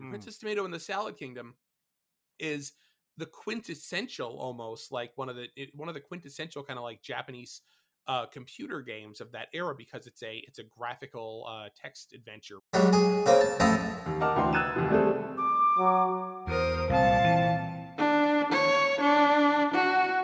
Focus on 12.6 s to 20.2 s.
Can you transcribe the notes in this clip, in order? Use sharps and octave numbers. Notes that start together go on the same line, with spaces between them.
G#2 F#3 G3
G#4
C#3 A#3 C4
A5
A1 F3 E4 F4 D#5 A5
D#2
A#4 D#5 F#5 A5 D6 F6
D2 E3 G5 C6
E6 F#6 G#6 A6 D#7 E7
F1 D#2
G3 A3 C4 G#4 A4
D6
F#3
E2 A#4 C5 D#6
C2 A#2 C4 F5 A5
E3
D4
C#5
D4
F#4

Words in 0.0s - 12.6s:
Mm. Princess Tomato in the Salad Kingdom is the quintessential almost like one of the one of the quintessential kind of like Japanese uh, computer games of that era because it's a it's a graphical uh, text adventure